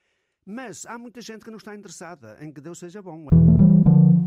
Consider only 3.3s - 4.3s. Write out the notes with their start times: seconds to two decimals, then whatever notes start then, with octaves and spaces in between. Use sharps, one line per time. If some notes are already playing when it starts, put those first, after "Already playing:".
3.31 E2 B2 E3
3.48 A3
3.59 E3 G3
3.86 D3 F3